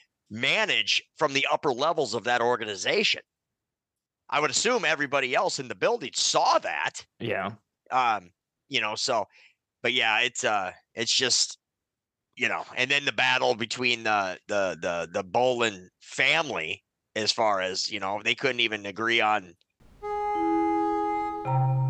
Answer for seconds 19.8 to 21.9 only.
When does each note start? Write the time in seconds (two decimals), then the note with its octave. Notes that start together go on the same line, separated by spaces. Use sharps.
20.03 G#4
20.35 E4
21.45 C3 G5 A#5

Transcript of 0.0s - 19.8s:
manage from the upper levels of that organization. I would assume everybody else in the building saw that. Yeah. Um, you know, so but yeah, it's uh it's just you know, and then the battle between the the the the Bowlen family as far as, you know, they couldn't even agree on